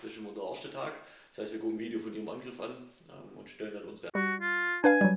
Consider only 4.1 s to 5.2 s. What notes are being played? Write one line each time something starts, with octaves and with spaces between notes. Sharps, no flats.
G3 F#4
F4
D4 B4 F5 G#5
F#3 G3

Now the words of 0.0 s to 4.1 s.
Das ist immer der erste Tag. Das heißt, wir gucken ein Video von ihrem Angriff an ähm, und stellen dann unsere